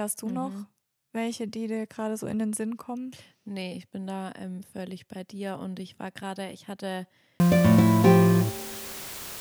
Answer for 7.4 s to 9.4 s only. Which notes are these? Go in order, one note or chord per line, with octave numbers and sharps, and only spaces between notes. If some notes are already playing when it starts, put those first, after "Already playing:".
Already playing: F3
D5
A2
E4
F3 G4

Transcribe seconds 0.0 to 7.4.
Hast du mhm. noch welche, die dir gerade so in den Sinn kommen? Nee, ich bin da ähm, völlig bei dir und ich war gerade, ich hatte